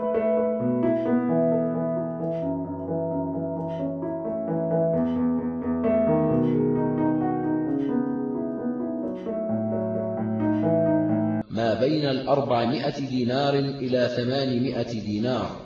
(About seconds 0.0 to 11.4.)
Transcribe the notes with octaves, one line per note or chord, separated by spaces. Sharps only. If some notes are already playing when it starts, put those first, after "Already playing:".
Already playing: A3 B4
A3
A3
B2
E4
B3
E3
A4
E3
E4
E3
F#2
F#2
E3
F#2
E3
E3
C#4
E4
A3
E3
E3
E2
E2
E2
E2
A3
D#3
B2
G#3
D#4
D#4
F#4
D#4
C#3
B3
G#3
E4
B3
E4
F#3
A3
A2
F#3
F#3
A2
D#4
E3
D#4
A2